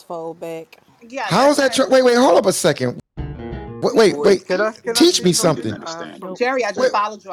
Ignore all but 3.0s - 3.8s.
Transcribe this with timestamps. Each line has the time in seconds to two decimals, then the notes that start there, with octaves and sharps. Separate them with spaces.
3.17 F1 C2 D3
3.35 E2 A#2
3.51 C2 E3 G#3
3.67 A#2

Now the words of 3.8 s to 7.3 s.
Wait, wait, Wait, wait. can I can I Teach say me something? something. Uh, understand. Jerry, I just Wait, followed you.